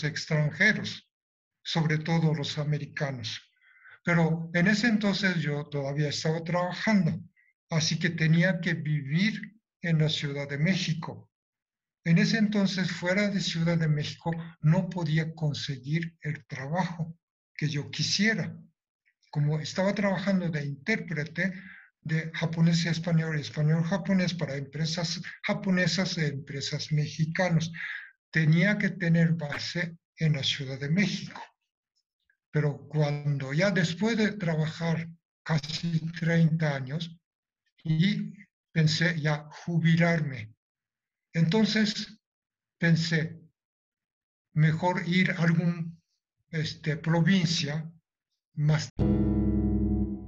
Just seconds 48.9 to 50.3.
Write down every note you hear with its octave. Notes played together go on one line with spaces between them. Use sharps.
C2 G#2 E3